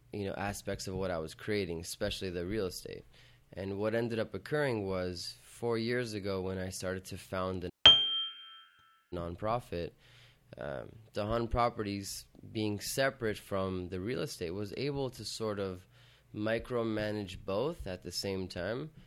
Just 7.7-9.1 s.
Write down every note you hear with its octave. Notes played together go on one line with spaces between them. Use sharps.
G7